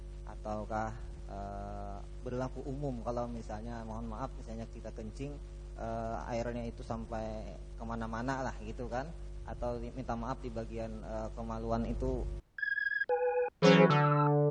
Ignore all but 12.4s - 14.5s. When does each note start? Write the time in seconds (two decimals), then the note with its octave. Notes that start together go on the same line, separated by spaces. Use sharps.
12.58 G#6
13.09 B4 G#5
13.62 E3 F#3 C#4 G#4 C5
13.90 D3 E6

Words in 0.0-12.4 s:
ataukah uh, berlaku umum kalau misalnya mohon maaf misalnya kita kencing uh, airnya itu sampai ke mana-mana lah gitu kan atau minta maaf di bagian uh, kemaluan itu